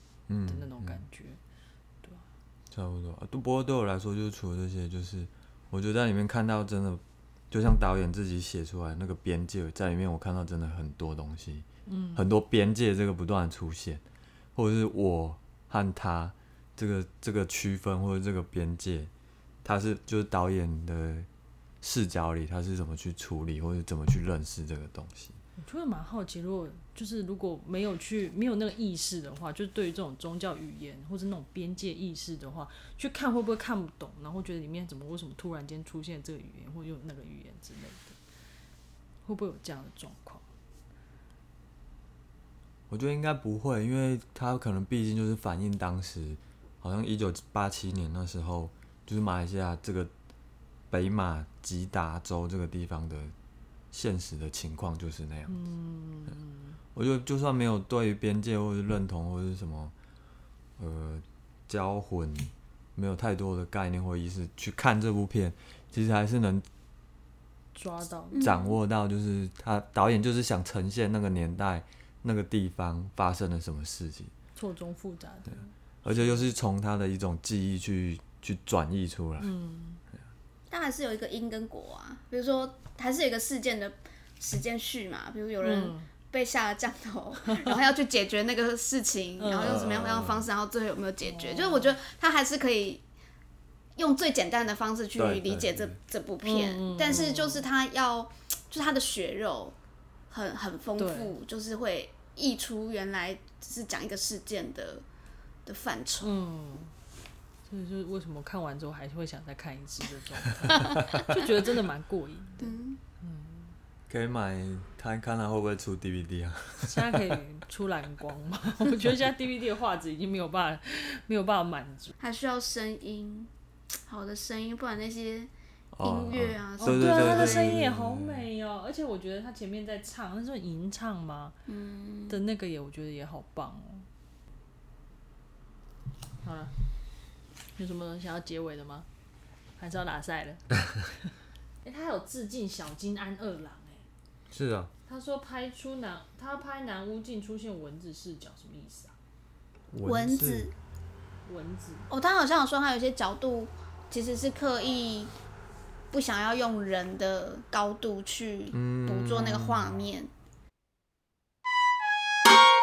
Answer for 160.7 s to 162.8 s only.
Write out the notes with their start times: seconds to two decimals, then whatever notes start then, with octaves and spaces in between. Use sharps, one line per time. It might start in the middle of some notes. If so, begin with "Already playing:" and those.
161.65 B5
162.01 G#5
162.45 A#4 C5 C#6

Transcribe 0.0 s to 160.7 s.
嗯的那种感觉，对差不多。啊不过对我来说，就是除了这些，就是我觉得在里面看到真的，就像导演自己写出来那个边界，在里面我看到真的很多东西，嗯，很多边界这个不断的出现，或者是我和他这个这个区分或者这个边界，他是就是导演的视角里他是怎么去处理或者怎么去认识这个东西。我就会蛮好奇，如果就是如果没有去没有那个意识的话，就是对于这种宗教语言或者那种边界意识的话，去看会不会看不懂，然后觉得里面怎么为什么突然间出现这个语言或用那个语言之类的，会不会有这样的状况？我觉得应该不会，因为他可能毕竟就是反映当时，好像一九八七年那时候，就是马来西亚这个北马吉达州这个地方的现实的情况就是那样。子。嗯，我觉得就算没有对于边界或者认同或者是什么，呃，交混，没有太多的概念或意识去看这部片，其实还是能抓到，掌握到，就是他导演就是想呈现那个年代、那个地方发生了什么事情，错综复杂的，而且又是从他的一种记忆去去转译出来。嗯，但还是有一个因跟果啊，比如说还是有一个事件的时间序嘛，比如有人嗯。被下了降头，然后要去解决那个事情，嗯。然后用什么样的方式，然后最后有没有解决？就是我觉得他还是可以用最简单的方式去理解这这部片，但是就是他要，就是他的血肉很很丰富，就是会溢出原来只是讲一个事件的的范畴。嗯，所以就是为什么看完之后还是会想再看一次的状态， 就觉得真的蛮过瘾的。嗯，可以买 看看它会不会出 DVD 啊？现在可以出蓝光吗？我觉得现在 DVD 的画质已经没有办法 没有办法满足。还需要声音，好的声音，不然那些哦音乐啊对啊，对对对对他的声音也好美哦，而且我觉得他前面在唱，那是吟唱吗？嗯，的那个也，我觉得也好棒哦。好了，有什么想要结尾的吗？还是要打赛了？哎、他有致敬小金安二郎哎、是啊，他说拍出南，他拍南屋镜出现蚊子视角，什么意思啊？蚊子，蚊子哦，他好像有说他有些角度其实是刻意不想要用人的高度去嗯捕捉那个画面，